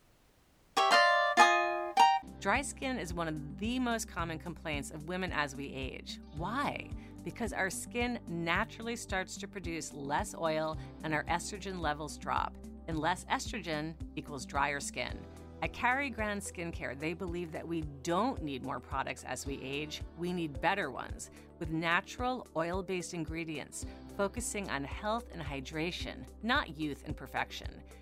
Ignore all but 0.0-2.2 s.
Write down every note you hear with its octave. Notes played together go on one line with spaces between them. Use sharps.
G4 C#5 E5
D5 D#5 F5 C6
F4 D#5 G#5 D#6
G5 A#5